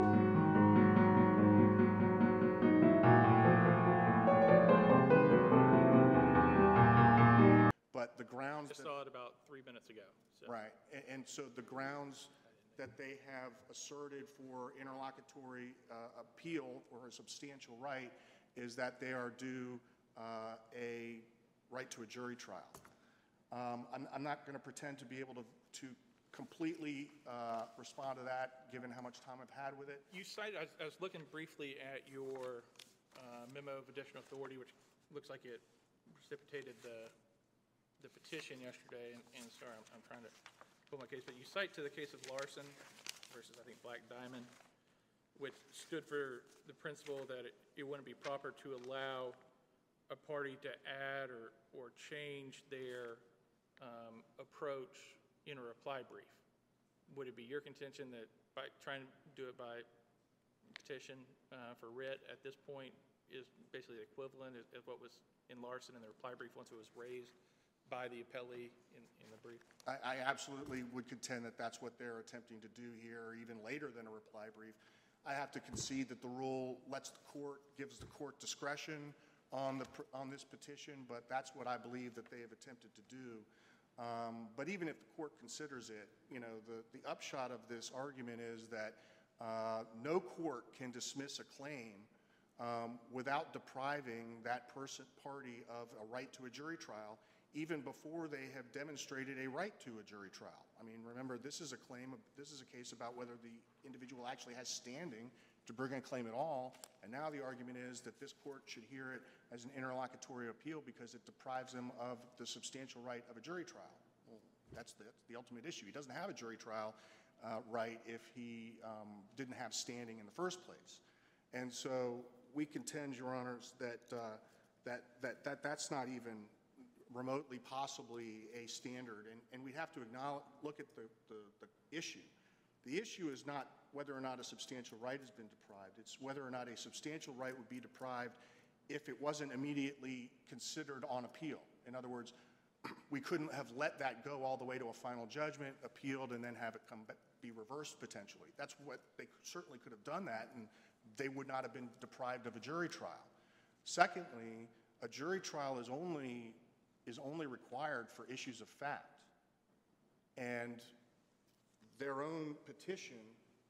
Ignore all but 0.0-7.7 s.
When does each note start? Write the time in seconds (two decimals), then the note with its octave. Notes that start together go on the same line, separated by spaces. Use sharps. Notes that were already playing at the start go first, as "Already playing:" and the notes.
Already playing: G#2 F#4
0.13 F#3
0.34 D#3
0.55 G#2
0.76 F#3
0.96 F#3
1.17 F#3
1.38 G#2
1.58 F#3
1.79 F#3
2.00 F#3
2.21 F#3
2.41 F#3
2.62 F#3 D#4
2.82 F#3 E4
3.03 A#2 F#4
3.24 A2
3.45 F3
3.66 F3
3.86 F3
4.07 A2
4.27 A2 C#5
4.42 C#5
4.48 F3 D5
4.69 G#3 C5
4.89 C3 C5
5.10 D#3 B4
5.31 F#3 B4
5.51 C3 A4
5.72 F#3 E4
5.93 C3
6.14 E2
6.35 E2
6.55 G3
6.76 A#2
6.97 A#2
7.17 A#2
7.38 G3 D#4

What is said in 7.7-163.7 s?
but the grounds Just that... saw it about three minutes ago, so. Right, A- and so the grounds that they have asserted for interlocutory uh, appeal or a substantial right is that they are due uh, a right to a jury trial. Um, I'm, I'm not going to pretend to be able to, to completely uh, respond to that, given how much time I've had with it. You cited, I was, I was looking briefly at your uh, memo of additional authority, which looks like it precipitated the, the petition yesterday, and, and sorry, I'm, I'm trying to case, but you cite to the case of Larsen versus, I think, Black Diamond, which stood for the principle that it, it wouldn't be proper to allow a party to add or, or change their um, approach in a reply brief. Would it be your contention that by trying to do it by petition uh, for writ at this point is basically the equivalent of what was in Larsen in the reply brief once it was raised by the appellee in, in the brief? I, I absolutely would contend that that's what they're attempting to do here, even later than a reply brief. I have to concede that the rule lets the court, gives the court discretion on the, on this petition, but that's what I believe that they have attempted to do. Um, But even if the court considers it, you know, the, the upshot of this argument is that uh, no court can dismiss a claim um, without depriving that person, party of a right to a jury trial, even before they have demonstrated a right to a jury trial. I mean, remember, this is a claim, this is a case about whether the individual actually has standing to bring a claim at all, and now the argument is that this court should hear it as an interlocutory appeal because it deprives them of the substantial right of a jury trial. Well, that's the, the ultimate issue. He doesn't have a jury trial uh, right if he um, didn't have standing in the first place. And so we contend, Your Honors, that, uh, that, that, that that's not even remotely possibly a standard. And, and we have to acknowledge, look at the, the, the issue. The issue is not whether or not a substantial right has been deprived. It's whether or not a substantial right would be deprived if it wasn't immediately considered on appeal. In other words, we couldn't have let that go all the way to a final judgment, appealed, and then have it come, be reversed potentially. That's what, they certainly could have done that, and they would not have been deprived of a jury trial. Secondly, a jury trial is only, is only required for issues of fact. And their own petition